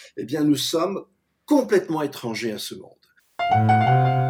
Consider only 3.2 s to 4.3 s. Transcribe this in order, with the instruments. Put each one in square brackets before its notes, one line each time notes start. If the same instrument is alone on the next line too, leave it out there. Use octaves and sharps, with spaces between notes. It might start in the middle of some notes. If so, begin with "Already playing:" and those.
[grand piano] F5
[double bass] A2 [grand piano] F#5
[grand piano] F#5
F5
[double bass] C3 [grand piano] F#5
[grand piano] F5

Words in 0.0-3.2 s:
eh bien, nous sommes complètement étranger à ce monde.